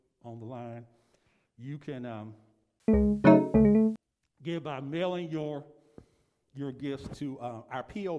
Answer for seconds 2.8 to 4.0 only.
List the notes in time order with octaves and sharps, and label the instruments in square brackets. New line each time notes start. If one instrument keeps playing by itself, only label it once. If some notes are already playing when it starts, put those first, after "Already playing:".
[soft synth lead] A3
[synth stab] C#2 [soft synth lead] G#3
[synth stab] C#3 F#3 A3 D#4
[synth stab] C#2 [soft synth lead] A3
[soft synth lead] G#3
A3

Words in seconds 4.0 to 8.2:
give by mailing your, your gifts to uh, our P.O.